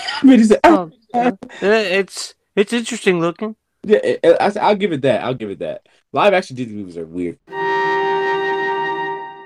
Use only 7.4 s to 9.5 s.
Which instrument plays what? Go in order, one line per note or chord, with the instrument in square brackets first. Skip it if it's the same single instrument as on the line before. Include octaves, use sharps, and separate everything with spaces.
[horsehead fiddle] G4 A#5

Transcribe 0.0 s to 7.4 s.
Oh, it's it's interesting looking. Yeah, it- it- I, I'll give it that. I'll give it that. Live action Disney movies are weird.